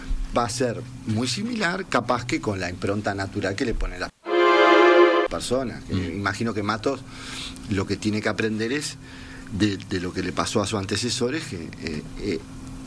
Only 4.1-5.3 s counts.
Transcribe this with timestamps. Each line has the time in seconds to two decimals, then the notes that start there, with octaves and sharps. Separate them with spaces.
4.26 E4 F4 G#4 C5 D5